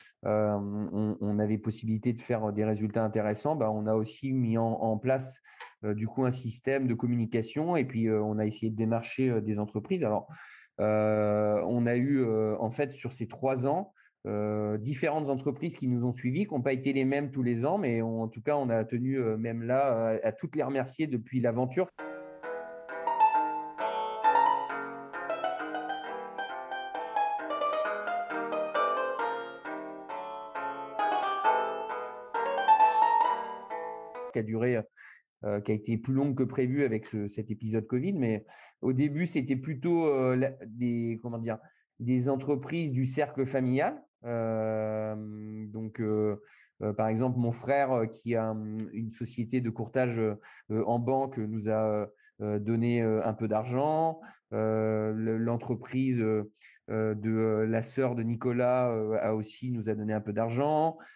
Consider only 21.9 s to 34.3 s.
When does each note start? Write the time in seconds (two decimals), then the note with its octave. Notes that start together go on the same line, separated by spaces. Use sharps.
21.99 D#3 F#3
22.43 E3 G#3 B3
22.89 C3 E3 G3
23.07 A#5
23.20 A5
23.34 D#3 G#3
23.78 B2 F#3 A3
24.24 C#3 E3 A5
24.35 A#5
24.46 B5
24.69 C#3 F#3 A#3
25.13 C#3 F3
25.30 E5
25.44 F#5
25.59 D#3 G#3
25.74 F#5
25.89 G5
26.04 E3 G3 A#3
26.38 G5
26.49 C3 F3
26.71 G5
26.94 E3 G5
26.98 A3
27.16 G#5
27.39 C3 D#3
27.50 D5
27.61 D5
27.73 D#5
27.85 B2 G#3
28.07 F5
28.30 D#3 G3 A#3
28.52 D#5
28.74 C3 E3 A3 D5
28.97 C5
29.19 C#3 F3 A#3 A#4
29.65 C3 D#3 G3
30.09 D3 F#3 A3
30.55 C#3 F3 A3
30.99 C3 D#3 G#4
31.12 F#4
31.23 G4
31.44 C3 E3 G#3 A4
31.89 B2 G#3 B3
32.34 D3 G3 A#3 A#4
32.45 C#5
32.58 G5
32.68 A5
32.80 E3 A3 A5
33.02 A#5
33.21 A#5
33.24 B2 G3 A#3 B5
33.70 E3 A3
34.15 B3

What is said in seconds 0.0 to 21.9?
euh, on, avait possibilité de faire des résultats intéressants, bah, on a aussi mis en, place du coup un système de communication et puis on a essayé de démarcher des entreprises. Alors, on a eu en fait sur ces trois ans différentes entreprises qui nous ont suivis, qui n'ont pas été les mêmes tous les ans, mais en tout cas, on a tenu même là à toutes les remercier depuis l'aventure